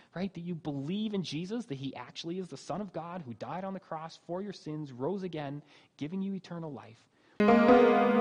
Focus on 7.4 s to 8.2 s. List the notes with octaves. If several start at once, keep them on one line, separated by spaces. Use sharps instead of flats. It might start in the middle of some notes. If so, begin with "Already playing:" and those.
Already playing: G#3
A#3
B3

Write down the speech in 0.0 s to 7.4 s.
right? That you believe in Jesus, that he actually is the Son of God who died on the cross for your sins, rose again, giving you eternal life.